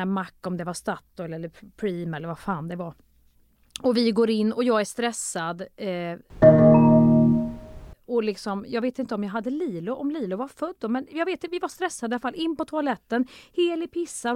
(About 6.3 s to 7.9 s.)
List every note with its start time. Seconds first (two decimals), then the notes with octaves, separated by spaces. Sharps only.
6.42 A#2 D#3 D#5
6.58 A#2 D#3 G#4
6.74 A#5
6.90 D#5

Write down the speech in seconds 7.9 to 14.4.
och liksom, jag vet inte om jag hade Lilo, om Lilo var född då, men jag vet inte, vi var stressade i alla fall. In på toaletten, Heli pissar